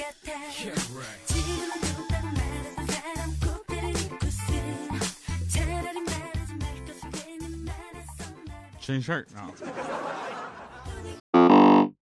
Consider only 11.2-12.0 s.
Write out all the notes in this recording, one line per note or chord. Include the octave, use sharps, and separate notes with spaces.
F2
G1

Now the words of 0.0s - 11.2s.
真事儿啊！